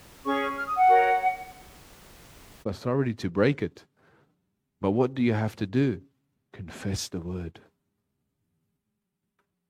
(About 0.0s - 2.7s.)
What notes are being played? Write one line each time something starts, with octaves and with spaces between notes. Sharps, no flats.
C#4 G#4 C#5 C#6
F6
D#6
F#5
F#4 A#4 C#5